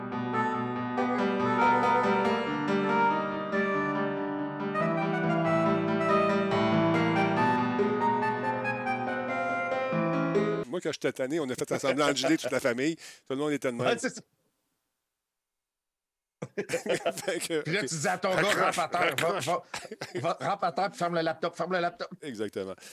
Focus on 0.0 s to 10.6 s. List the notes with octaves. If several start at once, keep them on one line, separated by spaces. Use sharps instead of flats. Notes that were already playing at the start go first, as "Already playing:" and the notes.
Already playing: B2 G3
B2
B2 A4
B2
B2
B3 G4
G#4
G3
B2
A4
B3 A#4
A4
B3 A#4
A4
G3 A#4
A4
A#3
D3
G3
A4
A#3 A#4
D#4
D#4
G3 D5
D3
G3
D3
D3
G3
D#5
E3 E5
G5
G3
F#5
E3
F5
A2 E5
G3
G3
E5
G3 D#5
G3
A2
E3
A#3 F5
G3 G5
B2 A5
B2
G#3
B2 A#5
B2 A5
C4 A5
B2 G#5
B2 G5
C4 F#5
C4 F5
C4
C4
E3
C#4
G#3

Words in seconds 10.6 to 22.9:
Moi, quand j'étais tanné, on a fait un semblant de toute la famille. Tout le monde était de même. Puis là, tu dis à ton gars, rampe à terre, va, va, rampe à terre, puis ferme le laptop, ferme le laptop. Exactement.